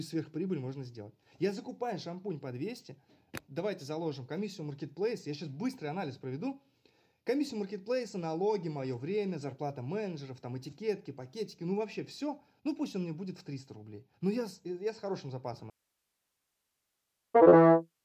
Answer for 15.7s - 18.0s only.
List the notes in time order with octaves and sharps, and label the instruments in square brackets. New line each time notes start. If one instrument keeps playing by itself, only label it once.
[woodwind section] A#3
E3
F2
E3